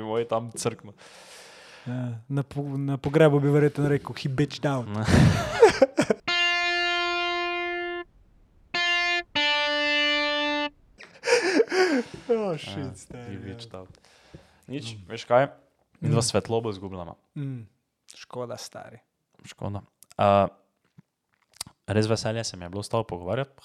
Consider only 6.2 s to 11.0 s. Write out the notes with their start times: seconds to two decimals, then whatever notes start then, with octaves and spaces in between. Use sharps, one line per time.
6.28 F4
8.75 F4
9.36 D4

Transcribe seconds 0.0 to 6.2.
moj tam crknil. Ja, na, po, na pogrebu bi verjetno rekel, he bitched out.